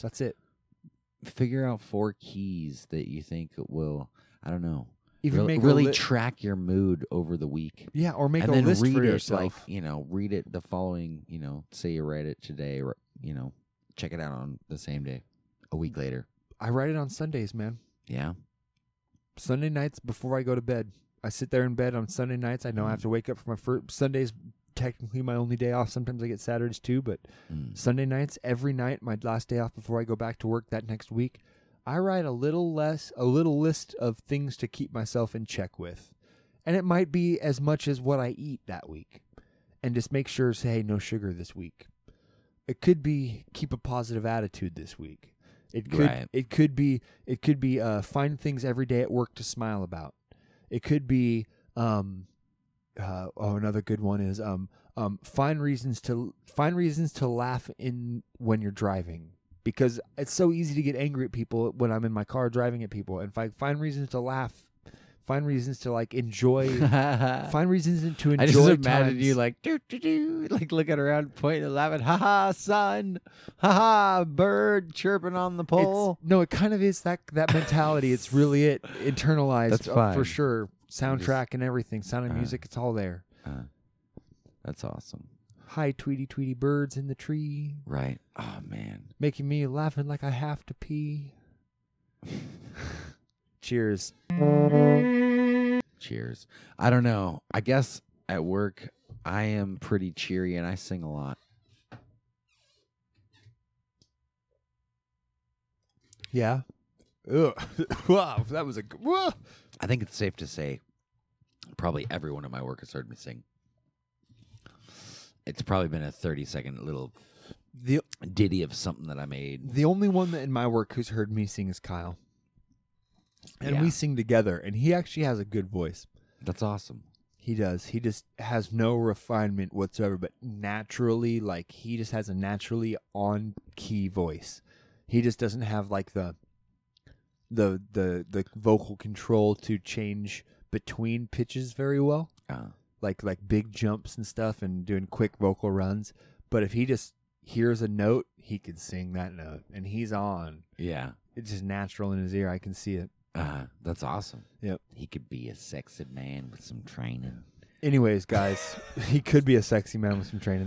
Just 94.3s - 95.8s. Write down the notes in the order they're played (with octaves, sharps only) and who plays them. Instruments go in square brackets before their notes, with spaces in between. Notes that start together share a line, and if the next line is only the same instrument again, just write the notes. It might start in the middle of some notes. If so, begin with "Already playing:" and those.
Already playing: [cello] F3
[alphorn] D3
[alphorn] D3 [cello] B3